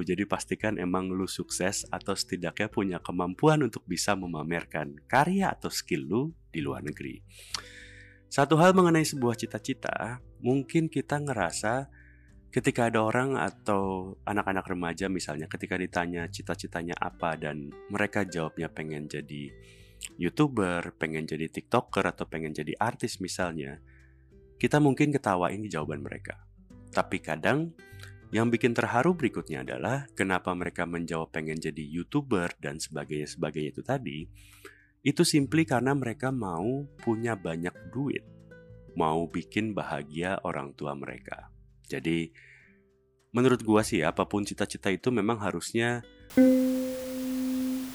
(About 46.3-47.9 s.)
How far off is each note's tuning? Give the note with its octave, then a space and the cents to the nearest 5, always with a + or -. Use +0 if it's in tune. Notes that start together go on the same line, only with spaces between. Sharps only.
C4 -25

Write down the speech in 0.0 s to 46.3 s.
Jadi pastikan emang lu sukses atau setidaknya punya kemampuan untuk bisa memamerkan karya atau skill lu di luar negeri. Satu hal mengenai sebuah cita-cita, mungkin kita ngerasa ketika ada orang atau anak-anak remaja misalnya ketika ditanya cita-citanya apa dan mereka jawabnya pengen jadi YouTuber, pengen jadi TikToker atau pengen jadi artis misalnya, kita mungkin ketawain di jawaban mereka. Tapi kadang yang bikin terharu berikutnya adalah kenapa mereka menjawab pengen jadi YouTuber dan sebagainya sebagainya itu tadi. Itu simply karena mereka mau punya banyak duit, mau bikin bahagia orang tua mereka. Jadi menurut gua sih apa pun cita-cita itu memang harusnya